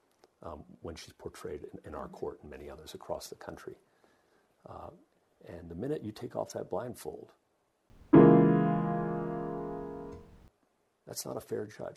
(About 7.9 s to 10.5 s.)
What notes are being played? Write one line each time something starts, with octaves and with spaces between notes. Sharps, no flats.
C#3 E3 G#3 A#3 F4